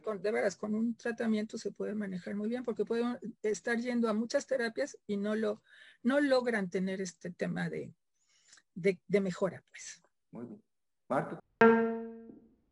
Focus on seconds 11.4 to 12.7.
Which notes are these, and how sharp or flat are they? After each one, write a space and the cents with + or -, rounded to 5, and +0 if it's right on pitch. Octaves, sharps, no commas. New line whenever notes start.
A#3 -40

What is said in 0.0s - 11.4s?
con, de veras con un tratamiento se puede manejar muy bien, porque pueden estar yendo a muchas terapias y no, lo, no logran tener este tema de, de, mejora, pues. Muy bien. Marta,